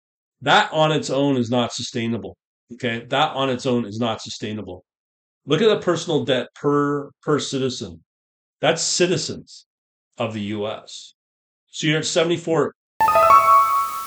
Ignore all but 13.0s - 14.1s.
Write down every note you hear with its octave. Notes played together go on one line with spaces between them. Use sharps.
A5
D#6
E5
E6
C#6